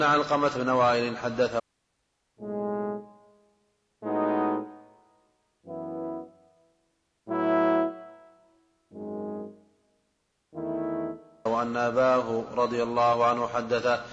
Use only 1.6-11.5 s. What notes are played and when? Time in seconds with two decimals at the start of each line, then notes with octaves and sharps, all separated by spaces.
2.39 B1 A2 G#3
4.02 A2 G#3 B3 D#4 F#4
5.65 F#2 E3 B3 E4
7.28 A2 F#3 B3 E4
8.91 G#1 F#2 D#3 G#3
10.54 E2 D#3 A3 E4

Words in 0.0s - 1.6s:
علقمة بن وائل حدثه